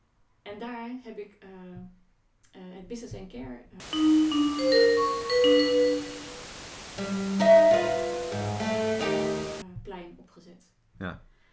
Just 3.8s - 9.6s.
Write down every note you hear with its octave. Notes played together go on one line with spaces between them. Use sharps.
D#4
D4
C5
A#4
C#6
B4
D4
B4
G3
D#4 D#5 E5
F4 B4
G#2
A3
D#2 D#4 G4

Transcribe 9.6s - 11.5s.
plein opgezet. Ja.